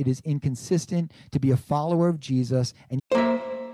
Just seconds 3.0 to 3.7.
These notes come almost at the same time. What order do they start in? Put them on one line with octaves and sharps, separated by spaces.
C5 A#3 E5